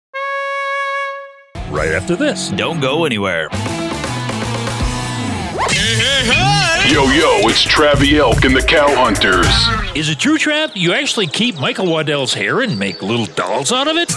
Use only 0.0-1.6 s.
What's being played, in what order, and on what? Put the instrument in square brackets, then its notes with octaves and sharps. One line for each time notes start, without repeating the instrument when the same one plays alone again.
[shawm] C#5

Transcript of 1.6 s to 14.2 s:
right after this. Don't go anywhere. Hey, hey, hey! Yo, yo, it's Travie Elk and the Cow Hunters. Is it true, Trav? You actually keep Michael Waddell's hair and make little dolls out of it?